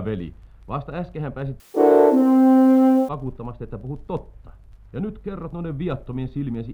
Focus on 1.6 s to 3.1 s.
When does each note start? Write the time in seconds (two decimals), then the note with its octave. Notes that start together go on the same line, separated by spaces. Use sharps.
1.75 D4 E4 F#4 A4 A#4 C5
2.12 C4